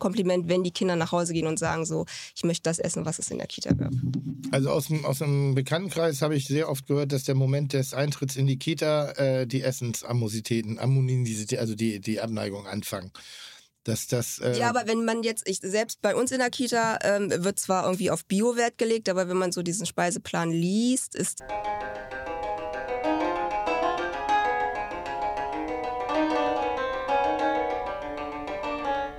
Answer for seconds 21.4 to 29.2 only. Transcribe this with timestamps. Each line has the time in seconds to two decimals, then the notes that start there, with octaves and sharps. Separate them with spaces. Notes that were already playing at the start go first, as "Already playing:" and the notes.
Already playing: C3
21.49 G#3
21.64 G#3
21.80 C3
21.95 C3
22.11 C3
22.26 E3
22.43 G#3
22.58 E3
22.73 C3
22.88 B3
23.04 C#3 D#4
23.20 F3 F4
23.36 G#3
23.51 G#3
23.66 B3 E4
23.82 C#3 F4
23.97 F3 G4
24.12 C#3 G#4
24.29 C#3 G#4
24.45 B3
24.60 C#3
24.75 G#3
24.91 F3
25.06 C#3
25.22 G#3
25.37 C#3
25.52 D#3
25.68 B3
25.84 B3
26.00 G3
26.09 D4
26.14 G3 D#4
26.30 B3
26.35 D4
26.46 D#3
26.56 C#4
26.62 B3
26.77 B3 C4
26.93 G3
27.08 B3 C#4
27.24 D#3
27.39 D#3 C#4
27.55 B3
27.70 G3
27.86 G3
28.02 D3
28.17 D3
28.32 D3
28.47 G3
28.63 A#3 D4
28.78 D3
28.84 C#4
28.95 D3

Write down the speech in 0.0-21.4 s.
Kompliment, wenn die Kinder nach Hause gehen und sagen so, ich möchte das essen, was es in der Kita gab. Also aus dem, aus dem Bekanntenkreis habe ich sehr oft gehört, dass der Moment des Eintritts in die Kita äh, die Essensamositäten, Ammoninität, also die, die Abneigung anfangen. Dass das, äh, Ja, aber wenn man jetzt, ich, selbst bei uns in der Kita ähm, wird zwar irgendwie auf Bio-Wert gelegt, aber wenn man so diesen Speiseplan liest, ist